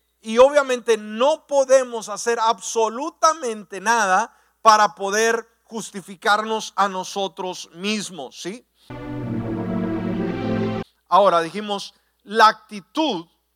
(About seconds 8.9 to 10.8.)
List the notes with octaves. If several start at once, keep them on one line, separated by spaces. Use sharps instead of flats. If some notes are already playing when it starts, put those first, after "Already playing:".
Already playing: B2 D4
A2 F#3 A#3 E4
E4
A2 F3 A3 C4 G4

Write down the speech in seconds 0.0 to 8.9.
y obviamente no podemos hacer absolutamente nada para poder justificarnos a nosotros mismos, ¿sí?